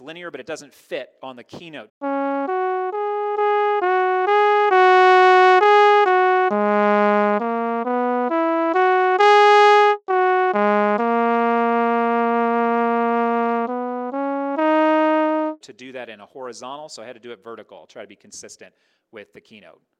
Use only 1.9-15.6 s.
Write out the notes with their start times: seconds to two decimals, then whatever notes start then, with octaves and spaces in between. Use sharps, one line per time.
2.03 C#4
2.48 F#4
2.92 G#4
3.37 G#4
3.82 F#4
4.27 G#4
4.71 F#4
5.61 G#4
6.06 F#4
6.51 G#3
7.40 A#3
7.85 B3
8.30 E4
8.74 F#4
9.19 G#4
10.09 F#4
10.54 G#3
10.99 A#3
13.67 B3
14.12 C#4
14.57 D#4